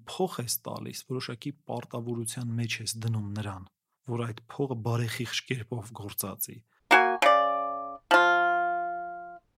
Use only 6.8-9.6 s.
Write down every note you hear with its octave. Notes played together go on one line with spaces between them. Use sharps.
A#3 F#4 G#5
C#3 D5
F3 F4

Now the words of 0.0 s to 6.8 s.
փող ես տալիս, որոշակի պարտավորության մեջ ես դնում նրան, որ այդ փողը բարեխիղճ կերպով գործածի